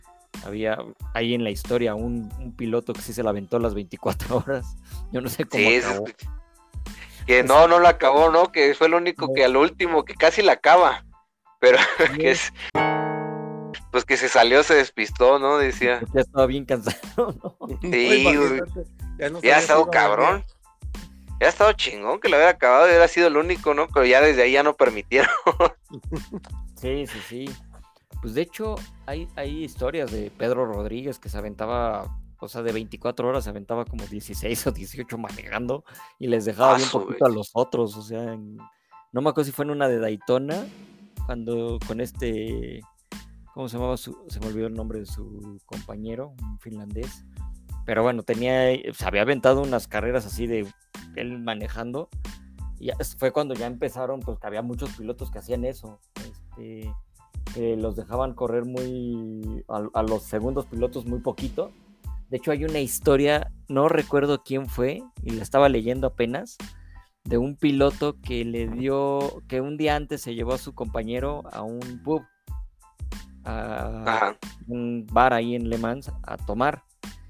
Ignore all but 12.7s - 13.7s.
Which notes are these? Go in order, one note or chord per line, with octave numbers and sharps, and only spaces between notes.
D#3 A3 C#5 F#5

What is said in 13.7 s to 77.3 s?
pues que se salió, se despistó, ¿no? Decía. Ya estaba bien cansado, ¿no? Sí, ya, ha estado cabrón. Ya ha estado chingón que lo hubiera acabado, hubiera sido el único, ¿no? Pero ya desde ahí ya no permitieron. Sí, sí, sí. Pues de hecho, hay, hay historias de Pedro Rodríguez que se aventaba o sea, de 24 horas se aventaba como 16 o 18 manejando y les dejaba un poquito a los otros, o sea, no me acuerdo si fue en una de Daytona cuando con este, ¿cómo se llamaba? Su, se me olvidó el nombre de su compañero, un finlandés. Pero bueno, tenía, se había aventado unas carreras así de él manejando. Y fue cuando ya empezaron, pues que había muchos pilotos que hacían eso. Este, que los dejaban correr muy a, los segundos pilotos muy poquito. De hecho, hay una historia, no recuerdo quién fue, y la estaba leyendo apenas, de un piloto que le dio, que un día antes se llevó a su compañero a un pub, a un bar ahí en Le Mans a tomar.